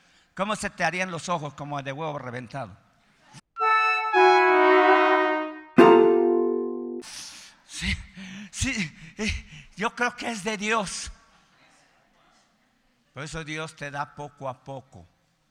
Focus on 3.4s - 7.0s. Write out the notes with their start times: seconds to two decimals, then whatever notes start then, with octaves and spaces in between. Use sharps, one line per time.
3.59 A4 F#5 E6
4.13 E4 F#4 G#5
4.48 D#4
5.78 B3 F4 G4 A4 F5 A#5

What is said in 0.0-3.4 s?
¿Cómo se te harían los ojos como de huevo reventado?